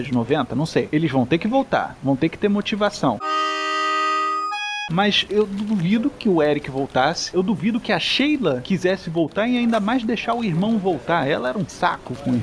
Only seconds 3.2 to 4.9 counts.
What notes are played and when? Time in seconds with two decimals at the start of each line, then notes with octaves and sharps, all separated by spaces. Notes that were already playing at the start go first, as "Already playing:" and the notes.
3.21 D#4 G4 D#6
4.52 G#5